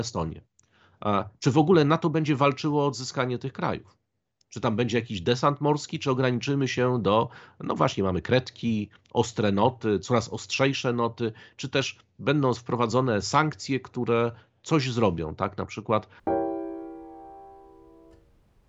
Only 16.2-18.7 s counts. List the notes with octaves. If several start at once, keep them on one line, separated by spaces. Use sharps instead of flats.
E4 G4 A#4 C#5 G5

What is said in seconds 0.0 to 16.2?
Estonię. A czy w ogóle NATO będzie walczyło o odzyskanie tych krajów? Czy tam będzie jakiś desant morski, czy ograniczymy się do, no właśnie, mamy kredki, ostre noty, coraz ostrzejsze noty, czy też będą wprowadzone sankcje, które coś zrobią, tak? Na przykład